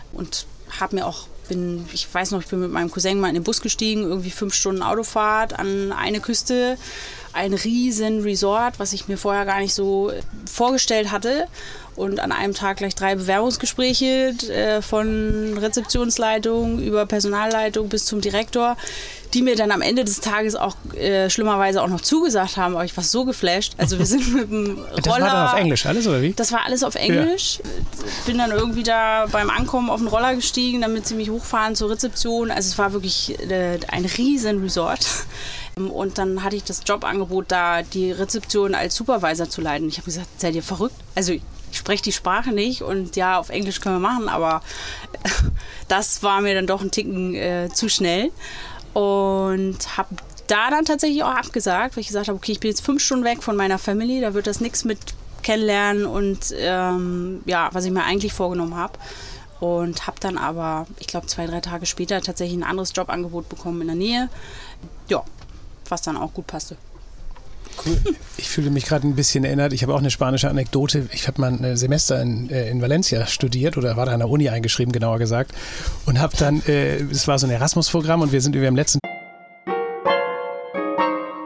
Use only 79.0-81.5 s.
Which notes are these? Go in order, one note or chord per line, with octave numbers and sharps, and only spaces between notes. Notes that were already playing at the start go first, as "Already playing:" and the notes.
F5
F#4 G4 A#4
B4 C#5 F5 A5 C6
D#4 G#4 C#5
D#4 C5 A#5 C#6 E6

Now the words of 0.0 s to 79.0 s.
Und habe mir auch bin, ich weiß noch, ich bin mit meinem Cousin mal in den Bus gestiegen, irgendwie fünf Stunden Autofahrt an eine Küste, ein riesen Resort, was ich mir vorher gar nicht so vorgestellt hatte und an einem Tag gleich drei Bewerbungsgespräche äh, von Rezeptionsleitung über Personalleitung bis zum Direktor, die mir dann am Ende des Tages auch äh, schlimmerweise auch noch zugesagt haben. Aber ich war so geflasht. Also wir sind mit dem Roller. Das war dann auf Englisch alles oder wie? Das war alles auf Englisch. Ja. Bin dann irgendwie da beim Ankommen auf den Roller gestiegen, damit sie mich hochfahren zur Rezeption. Also es war wirklich äh, ein riesen Resort. Und dann hatte ich das Jobangebot da, die Rezeption als Supervisor zu leiten. Ich habe gesagt, seid ihr verrückt? Also ich spreche die Sprache nicht und ja, auf Englisch können wir machen, aber das war mir dann doch ein Ticken äh, zu schnell und habe da dann tatsächlich auch abgesagt, weil ich gesagt habe, okay, ich bin jetzt fünf Stunden weg von meiner Family, da wird das nichts mit kennenlernen und ähm, ja, was ich mir eigentlich vorgenommen habe. Und habe dann aber, ich glaube, zwei, drei Tage später tatsächlich ein anderes Jobangebot bekommen in der Nähe. Ja, was dann auch gut passte. Cool. Ich fühle mich gerade ein bisschen erinnert. Ich habe auch eine spanische Anekdote. Ich habe mal ein Semester in, äh, in Valencia studiert oder war da an der Uni eingeschrieben, genauer gesagt. Und habe dann, äh, es war so ein Erasmus-Programm und wir sind irgendwie am letzten